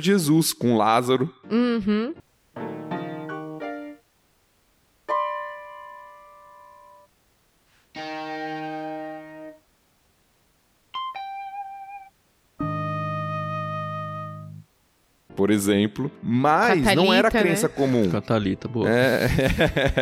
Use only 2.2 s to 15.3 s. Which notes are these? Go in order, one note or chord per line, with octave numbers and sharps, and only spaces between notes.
A#2 D#3 F#3 A3
C#3 F3 D#5
G4 C#6 F#6
D4 A#4 D5 F5
D5 B5 C6
D#4 A#4 G5
C6
G5
G#2 D#3 D4 D#5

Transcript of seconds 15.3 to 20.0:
por exemplo, mas Catalita, não era a crença né? comum. Catalita, boa. É...